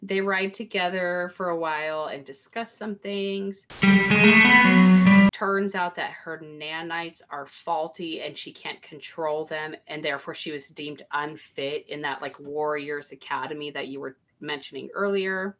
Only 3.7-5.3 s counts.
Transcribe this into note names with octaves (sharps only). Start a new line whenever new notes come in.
G3
G#3
A3
B3
F#3
G3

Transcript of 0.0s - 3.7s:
They ride together for a while and discuss some things.